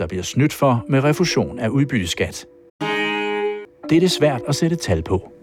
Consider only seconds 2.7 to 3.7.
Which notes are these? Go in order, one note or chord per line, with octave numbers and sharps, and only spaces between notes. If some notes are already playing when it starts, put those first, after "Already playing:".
G#3 D#4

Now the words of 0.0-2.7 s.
der bliver snydt for med refusion af udbytteskat.